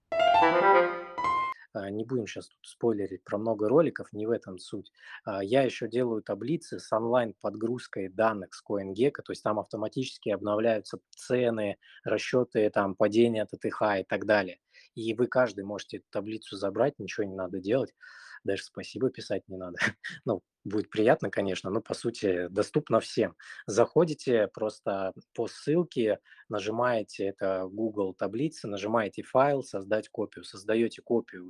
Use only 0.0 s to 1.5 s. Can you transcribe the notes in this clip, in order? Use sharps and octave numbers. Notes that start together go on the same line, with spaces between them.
E5
F5
G5
A5
E3 B5
F3
G3
F3
B5
C6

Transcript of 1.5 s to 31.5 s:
а, не будем сейчас тут спойлерить про много роликов, не в этом суть. А, я еще делаю таблицы с онлайн-подгрузкой данных с CoinGecko, то есть там автоматически обновляются цены, расчеты там падения ТТХ и так далее. И вы каждый можете эту таблицу забрать, ничего не надо делать, даже спасибо писать не надо. ну, будет приятно, конечно, но по сути доступно всем. Заходите просто по ссылке, нажимаете это Google таблицы, нажимаете файл, создать копию, создаете копию у